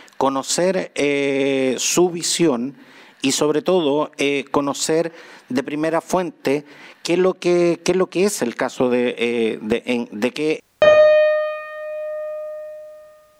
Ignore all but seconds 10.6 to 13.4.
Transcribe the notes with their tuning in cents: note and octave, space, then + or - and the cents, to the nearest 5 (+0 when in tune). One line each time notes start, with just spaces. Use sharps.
D#5 -30